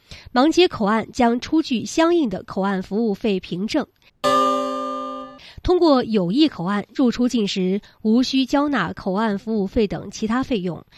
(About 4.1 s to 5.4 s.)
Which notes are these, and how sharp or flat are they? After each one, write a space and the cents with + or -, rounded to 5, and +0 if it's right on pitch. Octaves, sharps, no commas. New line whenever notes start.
C4 +0 G4 +35 D5 -25